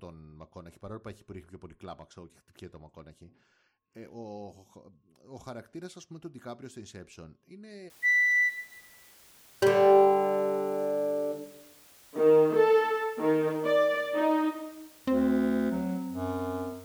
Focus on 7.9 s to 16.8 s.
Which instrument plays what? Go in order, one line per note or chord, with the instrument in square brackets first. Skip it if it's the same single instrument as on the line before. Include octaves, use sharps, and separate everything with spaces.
[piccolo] B6
[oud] D3 G3
[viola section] D#3
A4
D#3
D5
D#4
[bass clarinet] D2 [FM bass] C4
[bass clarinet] F#3
F#2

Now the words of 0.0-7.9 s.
τον Μακόναχη, παρόλο που έχει που έχει πιο πολύ κλάπαξα και χτυπιέται το Μακόναχη. Ε, ο, ο χαρακτήρας ας πούμε του Ντικάπριο στο Inception είναι,